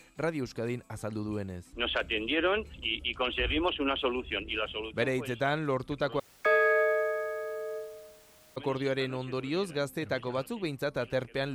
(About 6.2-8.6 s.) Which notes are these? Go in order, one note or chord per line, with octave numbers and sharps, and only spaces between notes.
A4 D#5 D#6 G#6 C#7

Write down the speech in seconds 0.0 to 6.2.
Radio Euskadin azaldu duenez. Nos atendieron y, y conseguimos una solución. Y la solución Bere hitzetan, lortutako